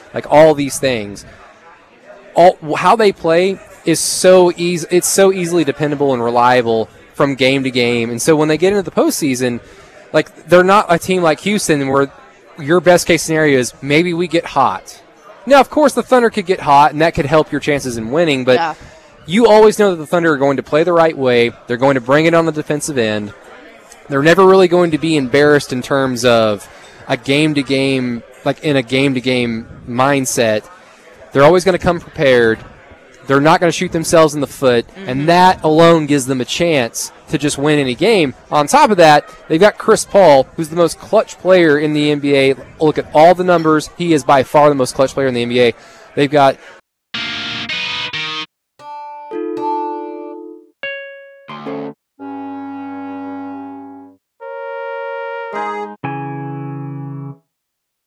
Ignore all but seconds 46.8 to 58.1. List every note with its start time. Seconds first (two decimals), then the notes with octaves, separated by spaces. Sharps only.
47.15 D2 A#3
47.69 D#4 B4
48.14 D#3
48.79 D4
49.31 D#4 F4 A4
49.57 D4
50.83 C#5
51.49 D2 C6
51.66 C#4 A4 C5
52.20 G2 C#4
54.43 A#4 C#5
55.52 G#3 D#4 G#4
56.03 C#3 E3 G#5